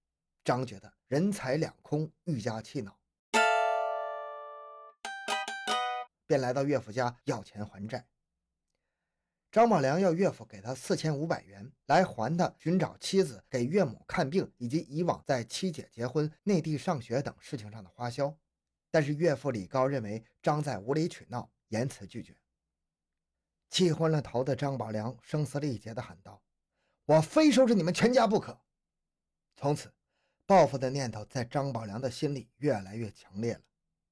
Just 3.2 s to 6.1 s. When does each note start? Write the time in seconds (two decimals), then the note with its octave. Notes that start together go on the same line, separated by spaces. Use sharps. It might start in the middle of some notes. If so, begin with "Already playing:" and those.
3.34 A4 D5 E5 F5
5.05 G5
5.28 D#5 G5 B5
5.48 G5
5.67 B4 D#5 F#5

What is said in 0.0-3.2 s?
张觉得人财两空，愈加气恼，